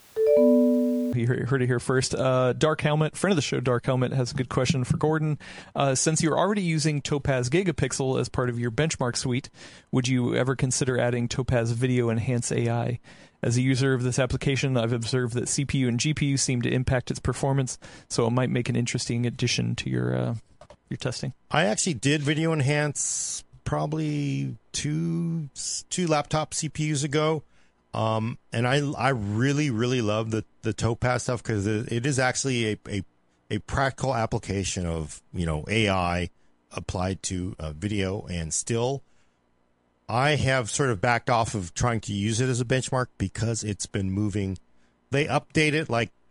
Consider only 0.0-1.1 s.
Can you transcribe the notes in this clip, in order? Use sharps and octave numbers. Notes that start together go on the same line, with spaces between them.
A4
D5
B3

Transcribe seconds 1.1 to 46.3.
You heard it here first. Uh, Dark Helmet, friend of the show, Dark Helmet, has a good question for Gordon. Uh, since you're already using Topaz Gigapixel as part of your benchmark suite, would you ever consider adding Topaz Video Enhance AI? As a user of this application, I've observed that CPU and GPU seem to impact its performance, so it might make an interesting addition to your uh, your testing. I actually did video enhance probably two two laptop CPUs ago. Um, and I I really really love the the Topaz stuff because it, it is actually a, a a practical application of you know AI applied to uh, video and still. I have sort of backed off of trying to use it as a benchmark because it's been moving. They update it like